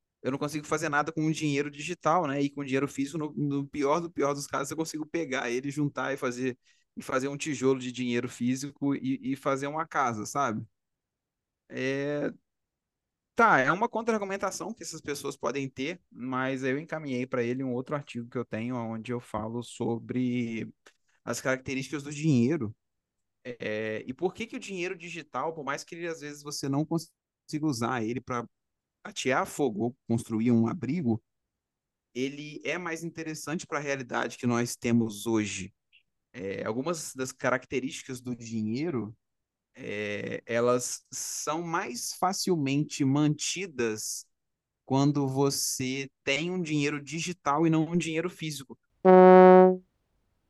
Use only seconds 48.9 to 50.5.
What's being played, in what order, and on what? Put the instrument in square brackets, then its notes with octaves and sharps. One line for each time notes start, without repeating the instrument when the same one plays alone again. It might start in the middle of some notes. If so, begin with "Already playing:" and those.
[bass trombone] F#3